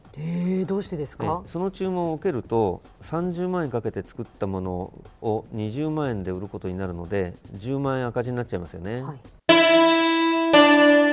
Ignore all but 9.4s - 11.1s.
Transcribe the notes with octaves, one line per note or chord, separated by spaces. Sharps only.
E4
D4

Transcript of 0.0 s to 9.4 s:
えー、どうしてですか、その注文を受けると30万円かけて作ったもの を20万円で売ることになるので10万円赤字になっちゃいますよね、はい、